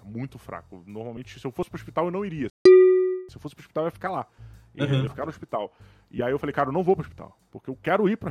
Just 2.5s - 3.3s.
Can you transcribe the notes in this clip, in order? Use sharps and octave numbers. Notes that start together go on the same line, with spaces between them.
F#4